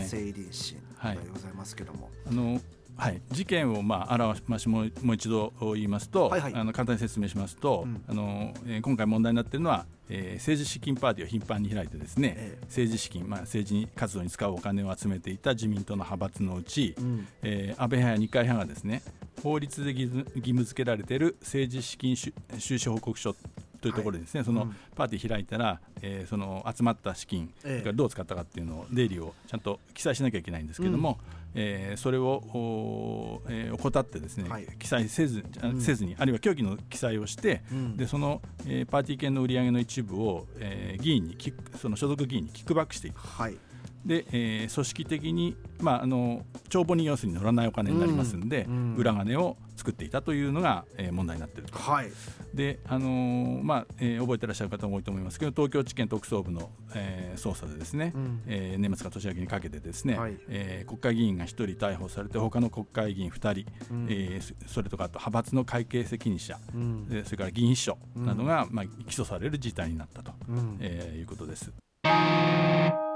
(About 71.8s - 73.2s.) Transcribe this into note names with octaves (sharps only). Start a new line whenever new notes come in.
D#3 F3 D#4 G#5